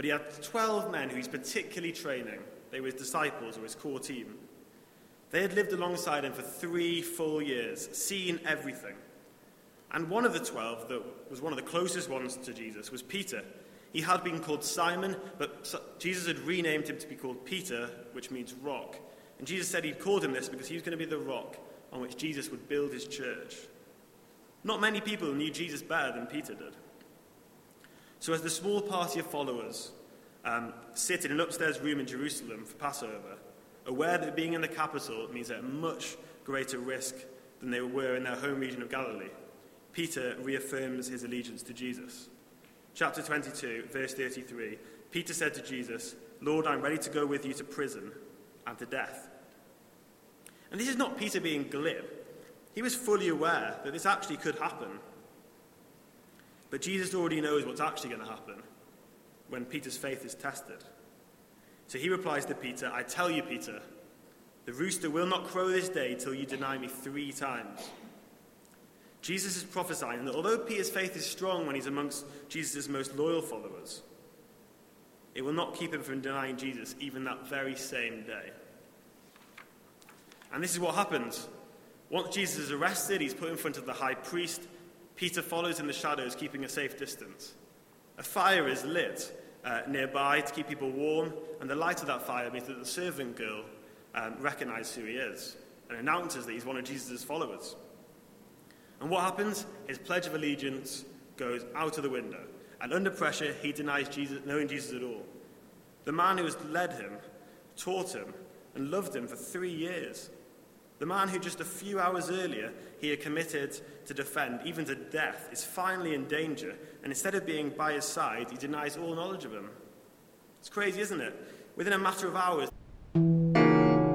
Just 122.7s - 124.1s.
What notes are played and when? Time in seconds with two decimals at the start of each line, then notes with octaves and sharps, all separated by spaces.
123.15 E3
123.55 C#3 A#3 D#4 F4 F#4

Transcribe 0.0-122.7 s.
he had 12 men who he's particularly training. They were his disciples or his core team. They had lived alongside him for three full years, seen everything. And one of the 12 that was one of the closest ones to Jesus was Peter. He had been called Simon, but Jesus had renamed him to be called Peter, which means rock. And Jesus said he'd called him this because he was going to be the rock on which Jesus would build his church. Not many people knew Jesus better than Peter did. So, as the small party of followers um, sit in an upstairs room in Jerusalem for Passover, aware that being in the capital means they're at much greater risk than they were in their home region of Galilee, Peter reaffirms his allegiance to Jesus. Chapter 22, verse 33 Peter said to Jesus, Lord, I'm ready to go with you to prison and to death. And this is not Peter being glib. He was fully aware that this actually could happen but Jesus already knows what's actually going to happen when Peter's faith is tested. So he replies to Peter, I tell you, Peter, the rooster will not crow this day till you deny me three times. Jesus is prophesying that although Peter's faith is strong when he's amongst Jesus' most loyal followers, it will not keep him from denying Jesus even that very same day. And this is what happens. Once Jesus is arrested, he's put in front of the high priest, Peter follows in the shadows, keeping a safe distance. A fire is lit uh, nearby to keep people warm, and the light of that fire means that the servant girl um, recognizes who he is and announces that he's one of Jesus' followers. And what happens? His pledge of allegiance goes out of the window, and under pressure, he denies Jesus, knowing Jesus at all. The man who has led him, taught him, and loved him for three years the man who just a few hours earlier he had committed to defend, even to death, is finally in danger, and instead of being by his side, he denies all knowledge of him. It's crazy, isn't it? Within a matter of hours,